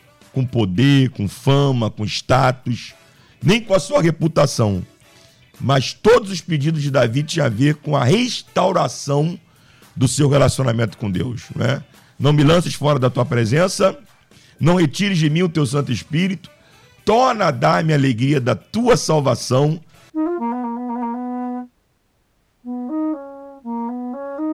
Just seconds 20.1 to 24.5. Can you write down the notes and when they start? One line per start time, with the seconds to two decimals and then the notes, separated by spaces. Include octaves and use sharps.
20.14 D#4
20.26 F4
20.39 A#3
20.51 B3
20.63 A#3
20.76 B3
20.89 A#3
20.95 B3
21.02 A#3
21.13 B3
22.64 B3
22.89 D#4
23.13 C#4
23.63 A#3
23.88 B3
24.13 C#4
24.38 D#4